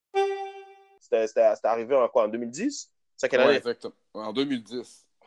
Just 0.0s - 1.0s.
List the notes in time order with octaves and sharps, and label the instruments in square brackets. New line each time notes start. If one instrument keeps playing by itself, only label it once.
[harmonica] G4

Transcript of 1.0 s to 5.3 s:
C'était, arrivé en quoi, en 2010? C'est quelle Ouais, année? exactement. En 2010.